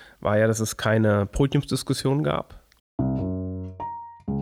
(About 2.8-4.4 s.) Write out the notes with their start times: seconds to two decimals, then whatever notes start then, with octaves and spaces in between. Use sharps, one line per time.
2.99 C2
3.19 F#2
3.80 A#5
4.28 C#2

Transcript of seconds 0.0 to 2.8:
war ja, dass es keine Podiumsdiskussion gab,